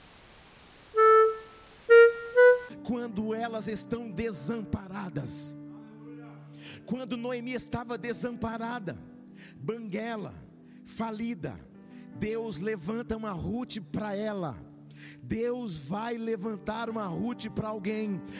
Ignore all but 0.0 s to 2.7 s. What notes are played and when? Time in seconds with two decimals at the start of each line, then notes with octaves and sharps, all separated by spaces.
0.96 A4
1.90 A#4
2.36 B4